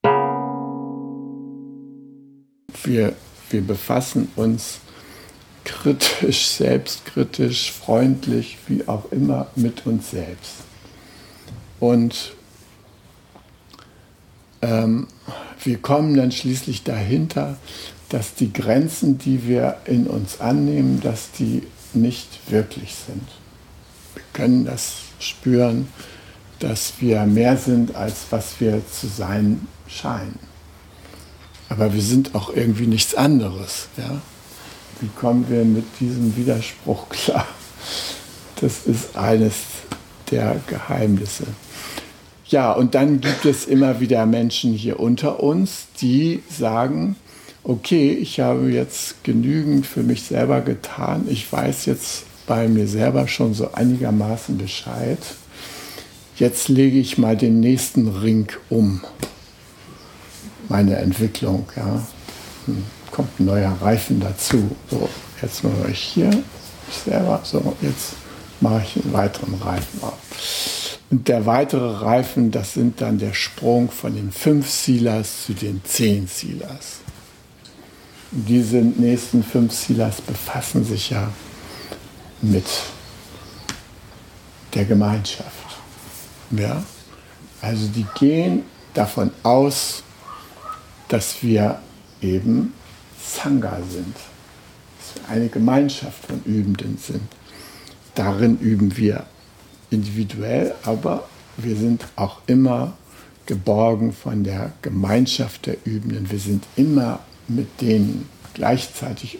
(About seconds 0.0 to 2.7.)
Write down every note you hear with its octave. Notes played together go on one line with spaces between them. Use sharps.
C#3 A#3 B3